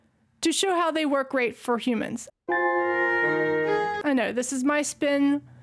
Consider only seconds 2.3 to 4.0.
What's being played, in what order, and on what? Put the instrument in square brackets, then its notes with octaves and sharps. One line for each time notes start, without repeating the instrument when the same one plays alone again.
[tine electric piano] F4 G#5 A6 [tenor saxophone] C5
[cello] A#4
[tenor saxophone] D#3
[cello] G#4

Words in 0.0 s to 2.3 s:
to show how they work great for humans.